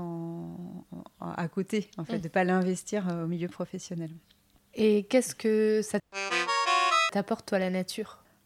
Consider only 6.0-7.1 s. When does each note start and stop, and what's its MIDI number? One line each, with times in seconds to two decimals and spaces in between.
6.14 6.29 55
6.31 6.42 53
6.31 6.42 59
6.47 6.66 70
6.47 6.66 73
6.66 6.91 65
6.66 6.91 66
6.66 6.91 73
6.91 7.07 76
6.91 7.07 87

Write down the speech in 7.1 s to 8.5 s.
t'apporte toi la nature?